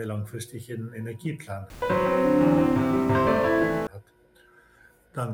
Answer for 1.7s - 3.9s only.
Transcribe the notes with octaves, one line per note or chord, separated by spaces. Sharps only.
B4
F#3 C5
C4
D3
E2
C4
C3
G3
C3
C5
A3 D5
E4
E3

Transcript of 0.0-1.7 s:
langfristigen Energieplan